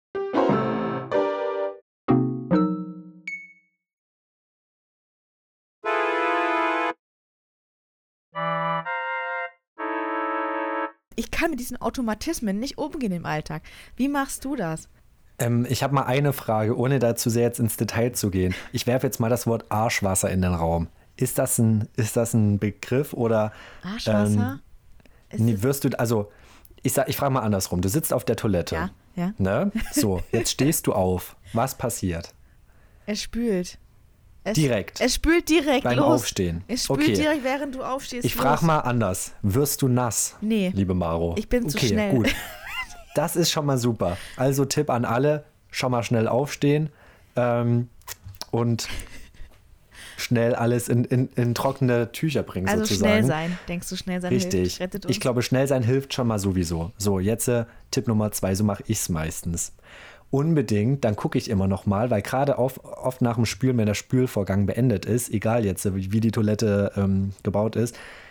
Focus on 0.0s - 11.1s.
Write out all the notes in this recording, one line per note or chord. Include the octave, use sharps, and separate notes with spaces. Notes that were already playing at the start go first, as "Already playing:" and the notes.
G4
B3 C#4 E4 F#4 A#4 C5
A1 C3 A3 E6
D4 G4 A#4 B4 D5
C3 A#3 C4 D#4 F#4 G#4
F3 F#3 D#4 A#4 E6
C#7
E4 F4 G#4 A4 B4
E3 D5 B5
C5 F5 A#5
D#4 E4 A4 C#5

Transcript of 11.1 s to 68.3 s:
Ich kann mit diesen Automatismen nicht umgehen im Alltag. Wie machst du das? Ähm, ich habe mal eine Frage, ohne dazu sehr jetzt ins Detail zu gehen. Ich werfe jetzt mal das Wort Arschwasser in den Raum. Ist das ein, ist das ein Begriff oder Arschwasser? ähm, nee, wirst du, also ich, sag- ich frage mal andersrum. Du sitzt auf der Toilette. Ja, ja. Ne? So, jetzt stehst du auf. Was passiert? Es spült. Es, Direkt. Es spült direkt Beim los. Aufstehen. Es spült Okay. direkt, während du aufstehst. Ich frage mal anders. Wirst du nass? Nee. Liebe Maro. Ich bin zu okay, schnell. gut. Das ist schon mal super. Also Tipp an alle, schon mal schnell aufstehen ähm, und schnell alles in, in, in trockene Tücher bringen Also sozusagen. schnell sein. Denkst du, schnell sein Richtig. hilft? Ich glaube, schnell sein hilft schon mal sowieso. So, jetzt äh, Tipp Nummer zwei, so mache ich es meistens. Unbedingt, dann gucke ich immer noch mal, weil gerade oft, oft nach dem Spülen, wenn der Spülvorgang beendet ist, egal jetzt, äh, wie die Toilette ähm, gebaut ist,